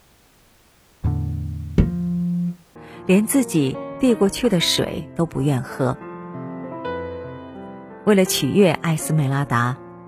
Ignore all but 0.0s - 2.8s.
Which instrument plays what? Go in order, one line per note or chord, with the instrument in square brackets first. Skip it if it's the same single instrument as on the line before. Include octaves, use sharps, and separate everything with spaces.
[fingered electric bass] E2 A2 D3
[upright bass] F3